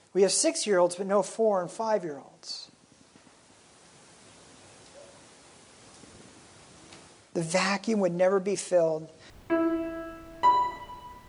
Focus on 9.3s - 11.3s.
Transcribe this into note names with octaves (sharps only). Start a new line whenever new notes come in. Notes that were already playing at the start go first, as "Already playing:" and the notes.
E4
B5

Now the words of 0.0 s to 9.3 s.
we have six year olds, but no four and five year olds. The vacuum would never be filled.